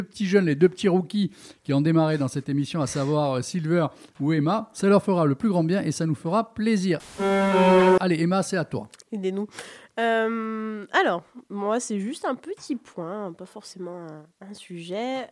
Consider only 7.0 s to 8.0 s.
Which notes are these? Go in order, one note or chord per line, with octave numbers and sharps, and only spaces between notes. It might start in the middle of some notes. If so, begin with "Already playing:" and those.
G3
F#3